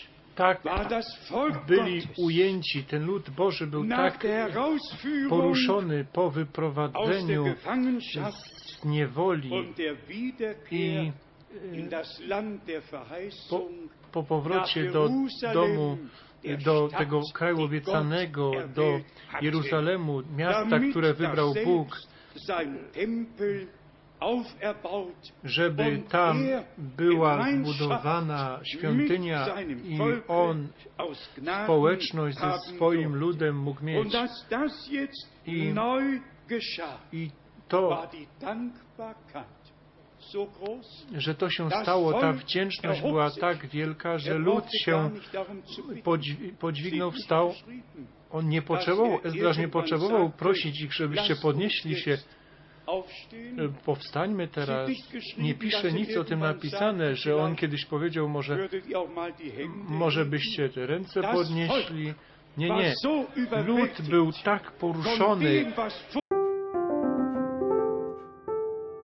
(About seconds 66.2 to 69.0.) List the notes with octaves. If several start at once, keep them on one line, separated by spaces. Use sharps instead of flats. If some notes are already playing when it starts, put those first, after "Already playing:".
G4
F4
D4
C4
C4
C4
G4
A4
G4
A4